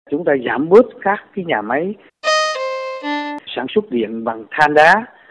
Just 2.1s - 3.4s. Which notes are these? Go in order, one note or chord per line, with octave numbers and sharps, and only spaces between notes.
D#5
C5
D4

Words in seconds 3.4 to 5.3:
sản xuất điện bằng than đá